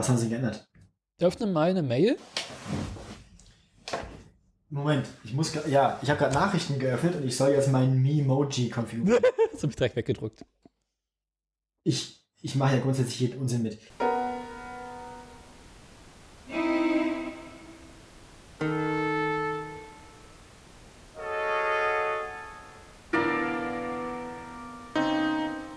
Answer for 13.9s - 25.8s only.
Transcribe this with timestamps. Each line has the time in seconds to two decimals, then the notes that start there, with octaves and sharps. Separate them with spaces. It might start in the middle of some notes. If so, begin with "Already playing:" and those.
14.00 B3 A#4
16.49 C4 D#4 E4
18.61 D#3 A4
21.17 F#4 G#4 A4 C#5 D#5 F5
23.13 A2 D3 E3 B3 A#4 D5 F5
24.95 C#3 B3 C4 D#4